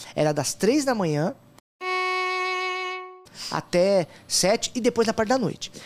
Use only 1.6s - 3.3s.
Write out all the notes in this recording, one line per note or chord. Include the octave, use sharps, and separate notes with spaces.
F#4